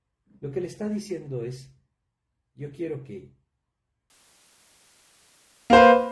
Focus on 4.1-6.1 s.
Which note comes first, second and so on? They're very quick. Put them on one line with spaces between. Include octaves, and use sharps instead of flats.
A#3 C5 B4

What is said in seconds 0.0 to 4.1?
lo que le está diciendo es, yo quiero que